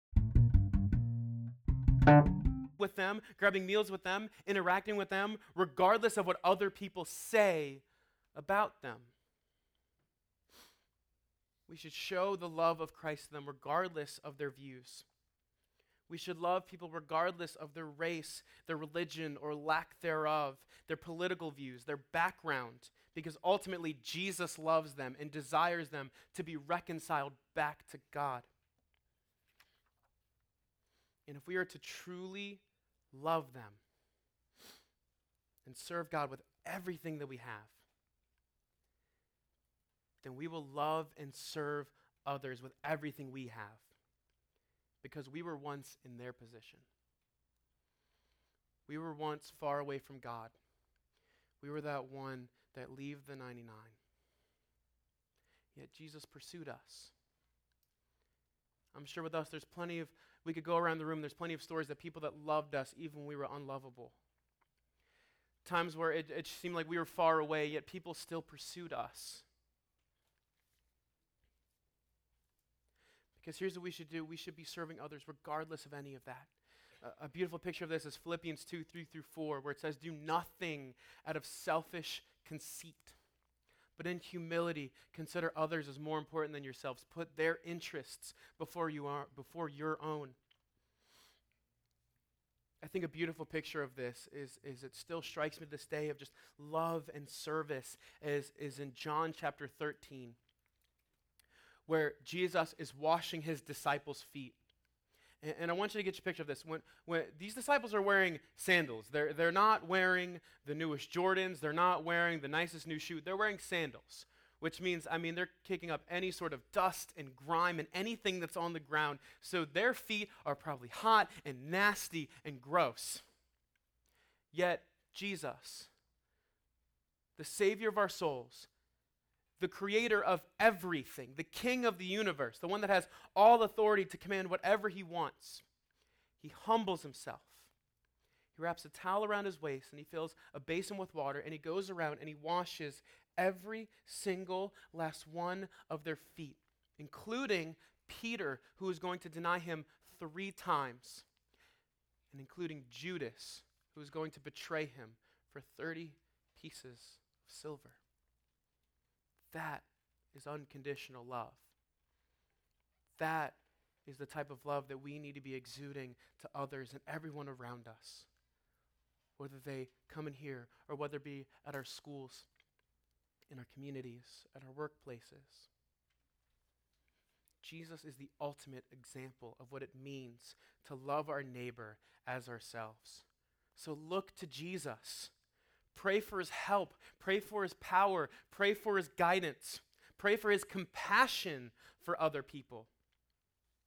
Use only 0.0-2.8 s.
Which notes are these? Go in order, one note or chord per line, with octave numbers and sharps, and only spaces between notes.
A2
A#2
G2
G2
A#2
C3
C3
C3
D3
F#3
C4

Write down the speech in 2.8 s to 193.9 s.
with them, grabbing meals with them, interacting with them, regardless of what other people say about them. We should show the love of Christ to them regardless of their views. We should love people regardless of their race, their religion, or lack thereof, their political views, their background, because ultimately Jesus loves them and desires them to be reconciled back to God. And if we are to truly love them and serve God with everything that we have, then we will love and serve others with everything we have because we were once in their position. We were once far away from God. We were that one that leave the 99. Yet Jesus pursued us. I'm sure with us, there's plenty of, we could go around the room, there's plenty of stories that people that loved us even when we were unlovable. Times where it, it seemed like we were far away, yet people still pursued us. Because here's what we should do we should be serving others regardless of any of that. A, a beautiful picture of this is Philippians 2 3 through 4, where it says, Do nothing out of selfish conceit, but in humility consider others as more important than yourselves. Put their interests before, you are, before your own. I think a beautiful picture of this is, is it still strikes me this day of just love and service is, is in John chapter 13 where Jesus is washing his disciples' feet. And, and, I want you to get your picture of this. When, when these disciples are wearing sandals, they're, they're not wearing the newest Jordans, they're not wearing the nicest new shoe, they're wearing sandals, which means, I mean, they're kicking up any sort of dust and grime and anything that's on the ground. So their feet are probably hot and nasty and gross. Yet, Jesus, the Savior of our souls, the creator of everything, the king of the universe, the one that has all authority to command whatever he wants. He humbles himself. He wraps a towel around his waist and he fills a basin with water and he goes around and he washes every single last one of their feet, including Peter, who is going to deny him three times, and including Judas, who is going to betray him for 30 pieces of silver. That is unconditional love. That is the type of love that we need to be exuding to others and everyone around us, whether they come in here or whether it be at our schools, in our communities, at our workplaces. Jesus is the ultimate example of what it means to love our neighbor as ourselves. So look to Jesus. Pray for his help. Pray for his power. Pray for his guidance. Pray for his compassion for other people.